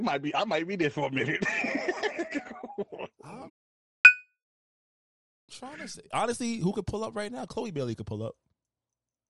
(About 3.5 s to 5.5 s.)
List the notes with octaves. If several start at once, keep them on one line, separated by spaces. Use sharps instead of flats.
F#6 D#7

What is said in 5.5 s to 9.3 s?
trying to say honestly, who could pull up right now? Chloe Bailey could pull up.